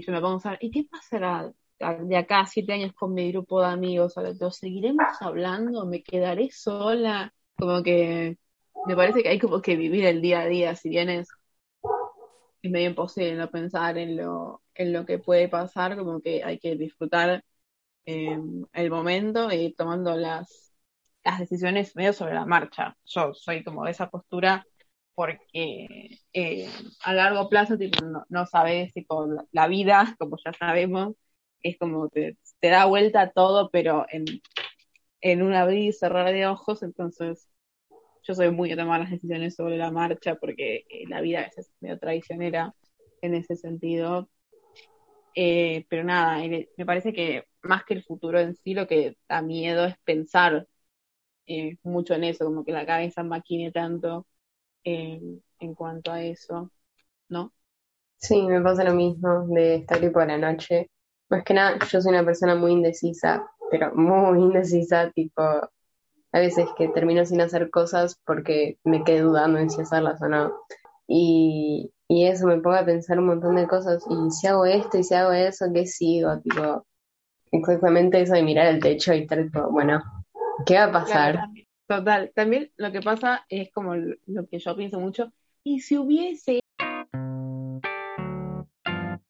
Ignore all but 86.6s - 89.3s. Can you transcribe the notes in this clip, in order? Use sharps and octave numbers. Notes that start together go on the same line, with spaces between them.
B3 D#4 F4 C#5
C3
G4 A4 D5
D2 F#3
E2 G2 F3 F4 F5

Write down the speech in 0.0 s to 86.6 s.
yo me pongo a pensar, ¿y qué pasará de acá a 7 años con mi grupo de amigos? ¿Lo seguiremos hablando? ¿Me quedaré sola? Como que me parece que hay como que vivir el día a día, si bien es es medio imposible no pensar en lo, en lo que puede pasar, como que hay que disfrutar eh, el momento y tomando las, las decisiones medio sobre la marcha. Yo soy como de esa postura porque eh, a largo plazo tipo, no, no sabes, tipo, la, la, vida, como ya sabemos, es como te, te da vuelta todo, pero en, en un abrir y cerrar de ojos, entonces yo soy muy de tomar las decisiones sobre la marcha porque eh, la vida es medio traicionera en ese sentido. Eh, pero nada, me parece que más que el futuro en sí, lo que da miedo es pensar eh, mucho en eso, como que la cabeza maquine tanto en cuanto a eso, ¿no? Sí, me pasa lo mismo de estar tipo a la noche. Más que nada, yo soy una persona muy indecisa, pero muy indecisa, tipo, a veces que termino sin hacer cosas porque me quedé dudando en si hacerlas o no. Y, y eso me pongo a pensar un montón de cosas. Y si hago esto y si hago eso, ¿qué sigo? Tipo, exactamente eso de mirar el techo y estar tipo, bueno, ¿qué va a pasar? Claro, total. También lo que pasa es como lo que yo pienso mucho. Y si hubiese